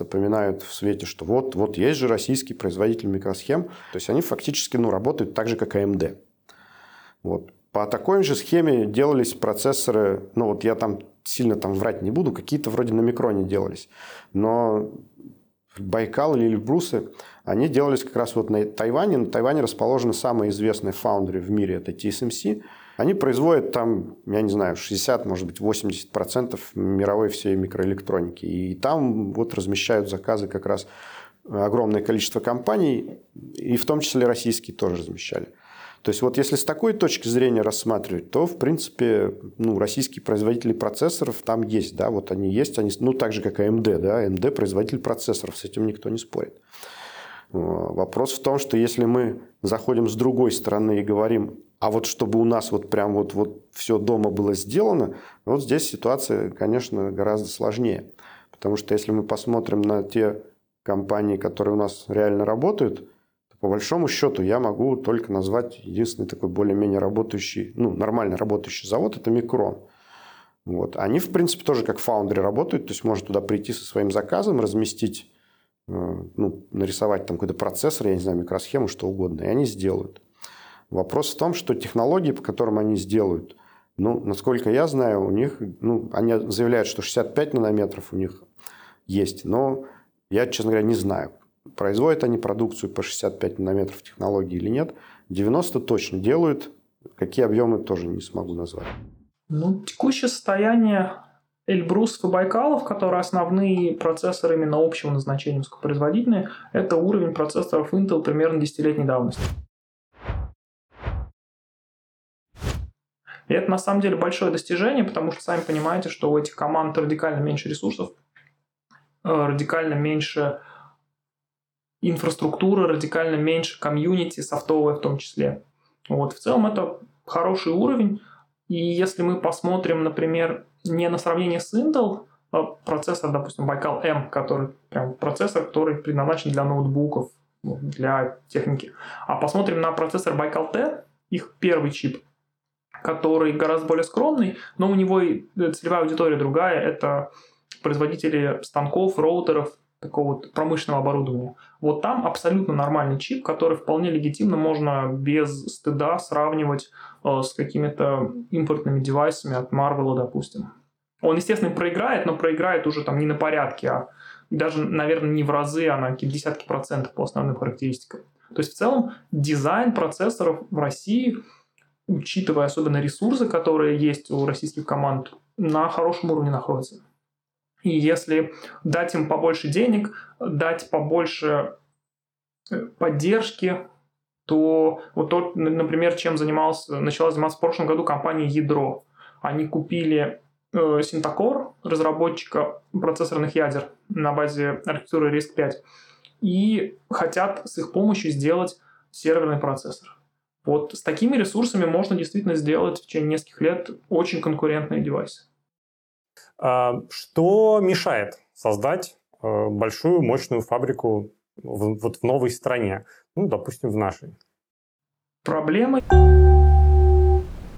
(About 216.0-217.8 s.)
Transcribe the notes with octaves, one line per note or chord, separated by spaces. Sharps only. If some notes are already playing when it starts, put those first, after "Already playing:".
D2 F#4 G5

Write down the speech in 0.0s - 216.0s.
поминают в свете, что вот, вот есть же российский производитель микросхем. То есть они фактически ну, работают так же, как AMD. Вот. По такой же схеме делались процессоры, ну вот я там сильно там врать не буду, какие-то вроде на микроне делались. Но Байкал или Эльбрусы, они делались как раз вот на Тайване. На Тайване расположена самая известная фаундри в мире, это TSMC. Они производят там, я не знаю, 60, может быть, 80 процентов мировой всей микроэлектроники. И там вот размещают заказы как раз огромное количество компаний, и в том числе российские тоже размещали. То есть вот если с такой точки зрения рассматривать, то, в принципе, ну, российские производители процессоров там есть, да, вот они есть, они, ну, так же, как AMD, да, AMD производитель процессоров, с этим никто не спорит. Вопрос в том, что если мы заходим с другой стороны и говорим, а вот чтобы у нас вот прям вот, вот все дома было сделано, вот здесь ситуация, конечно, гораздо сложнее. Потому что если мы посмотрим на те компании, которые у нас реально работают, то по большому счету я могу только назвать единственный такой более-менее работающий, ну, нормально работающий завод, это Микрон. Вот. Они, в принципе, тоже как фаундеры работают, то есть можно туда прийти со своим заказом, разместить Э, ну, нарисовать там какой-то процессор, я не знаю, микросхему, что угодно, и они сделают. Вопрос в том, что технологии, по которым они сделают, ну, насколько я знаю, у них, ну, они заявляют, что 65 нанометров у них есть, но я, честно говоря, не знаю, производят они продукцию по 65 нанометров технологии или нет. 90 точно делают, какие объемы тоже не смогу назвать. Ну, текущее состояние Эльбрус и Байкалов, которые основные процессоры именно общего назначения высокопроизводительные, это уровень процессоров Intel примерно десятилетней давности. И это на самом деле большое достижение, потому что сами понимаете, что у этих команд радикально меньше ресурсов, э, радикально меньше инфраструктуры, радикально меньше комьюнити, софтовое в том числе. Вот. В целом это хороший уровень. И если мы посмотрим, например, не на сравнение с Intel, а процессор, допустим, Baikal M, который прям процессор, который предназначен для ноутбуков, ну, для техники. А посмотрим на процессор Baikal T, их первый чип, который гораздо более скромный, но у него и целевая аудитория другая. Это производители станков, роутеров, такого вот промышленного оборудования. Вот там абсолютно нормальный чип, который вполне легитимно можно без стыда сравнивать э, с какими-то импортными девайсами от Marvel, допустим. Он, естественно, проиграет, но проиграет уже там не на порядке, а даже, наверное, не в разы, а на какие-то десятки процентов по основным характеристикам. То есть в целом дизайн процессоров в России, учитывая особенно ресурсы, которые есть у российских команд, на хорошем уровне находится. И если дать им побольше денег, дать побольше э, поддержки, то вот тот, например, чем занимался, начала заниматься в прошлом году компания Ядро. Они купили э, Синтакор, разработчика процессорных ядер на базе архитектуры RISC-5, и хотят с их помощью сделать серверный процессор. Вот с такими ресурсами можно действительно сделать в течение нескольких лет очень конкурентные девайсы. А, что мешает создать э, большую мощную фабрику в, вот в новой стране, ну, допустим, в нашей? Проблема